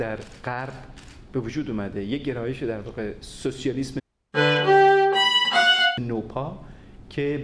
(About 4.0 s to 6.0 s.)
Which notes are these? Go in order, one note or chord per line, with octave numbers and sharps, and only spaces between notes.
D3 B4
G4
B5
F5 F#5